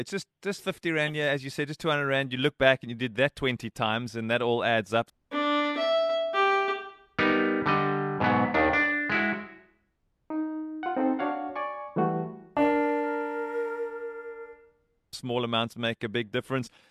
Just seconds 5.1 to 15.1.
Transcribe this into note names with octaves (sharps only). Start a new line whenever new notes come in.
D4
E5
G4
G3 B3 D#4 A#4
D3 G3 D#5
G#2 B2 F#3 B3
D#2 D#3 D4
D4
G#3 E4 F#4
D#4
F4 F#5
C4 D#4 A4 C5
D4 F#4 C#5 F5 F#5
D5 G#5 C#6
E3 G3 A3 F#4
D4 A#4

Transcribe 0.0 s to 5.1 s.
It's just just 50 rand here, as you said, just 200 rand." You look back and you did that 20 times, and that all adds up.